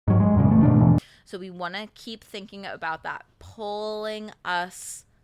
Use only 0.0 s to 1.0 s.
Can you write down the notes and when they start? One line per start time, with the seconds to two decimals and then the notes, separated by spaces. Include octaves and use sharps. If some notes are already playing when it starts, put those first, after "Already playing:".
0.08 G#2 F#3
0.20 G#3
0.36 F#2 A#2 C#3 G#3
0.48 A1 A3
0.63 G2 B2 D#3 D4
0.79 D#2 B2 E3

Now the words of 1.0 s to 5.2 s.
So we want to keep thinking about that, pulling us